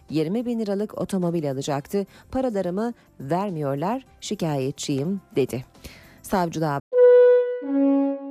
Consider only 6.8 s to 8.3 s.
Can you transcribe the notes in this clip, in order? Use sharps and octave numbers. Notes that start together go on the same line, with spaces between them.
B4
C#4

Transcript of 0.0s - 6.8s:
20 bin liralık otomobil alacaktı. Paralarımı vermiyorlar, şikayetçiyim dedi. Savcılığa